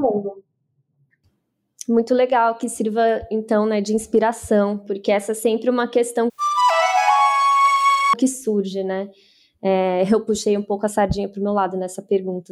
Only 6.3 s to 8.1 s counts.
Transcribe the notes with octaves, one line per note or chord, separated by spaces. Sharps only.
D6
B5
E5
F#5
G#5
C#6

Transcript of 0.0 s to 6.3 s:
mundo. Muito legal que sirva, então, né, de inspiração, porque essa é sempre uma questão